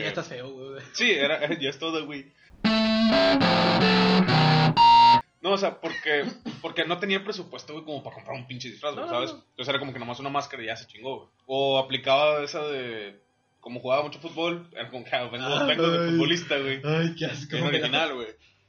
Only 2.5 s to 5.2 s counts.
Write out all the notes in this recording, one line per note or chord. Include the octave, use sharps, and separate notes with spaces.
A3
C#4 E5
A2 F3
F#3 A4
B2 D#3
B2 A#5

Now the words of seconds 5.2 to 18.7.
No, o sea, porque, porque no tenía presupuesto, güey, como para comprar un pinche disfraz, güey, No, no, ¿sabes? no. Entonces era como que nomás una máscara y ya se chingó, güey. O aplicaba esa de... Como jugaba mucho fútbol, era como que ah, vengo, Ay. vengo de futbolista, güey. Ay, qué asco. Original, güey.